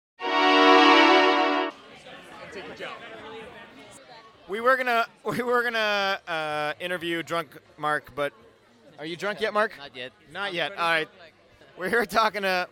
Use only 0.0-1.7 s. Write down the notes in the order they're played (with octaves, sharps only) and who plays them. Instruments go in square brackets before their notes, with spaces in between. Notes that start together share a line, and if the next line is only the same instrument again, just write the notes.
[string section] D4 E4 F#4 A#4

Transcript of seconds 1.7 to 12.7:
And take a gel. we were gonna we were gonna uh, interview drunk Mark, but are you drunk yet, Mark? Not yet. Not yet. All right. We're here talking to.